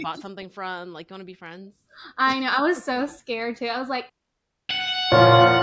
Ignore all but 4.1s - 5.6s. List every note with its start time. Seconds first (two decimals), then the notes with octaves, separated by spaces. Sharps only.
4.70 F#5
5.12 A#2 F3 F4 C#5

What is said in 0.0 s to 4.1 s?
bought something from, like, want to be friends?" I know. I was so scared too. I was like,